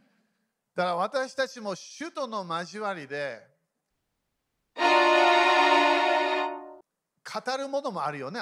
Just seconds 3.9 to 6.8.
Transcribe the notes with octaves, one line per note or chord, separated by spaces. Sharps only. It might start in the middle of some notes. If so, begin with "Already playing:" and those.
D4 F4 F#4 D#5 A#5